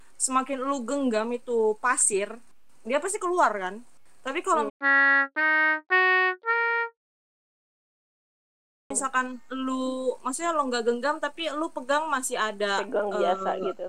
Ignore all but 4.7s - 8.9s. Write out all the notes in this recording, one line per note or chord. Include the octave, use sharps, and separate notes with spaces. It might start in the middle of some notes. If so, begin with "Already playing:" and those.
C#4
D#4
F#4
A#4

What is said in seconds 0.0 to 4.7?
Semakin lu genggam itu pasir, dia pasti keluar kan. Tapi kalau Hmm.